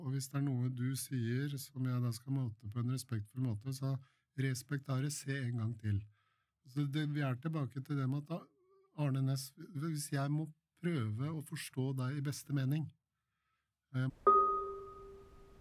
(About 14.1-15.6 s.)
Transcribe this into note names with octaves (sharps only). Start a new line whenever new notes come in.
G4 D#6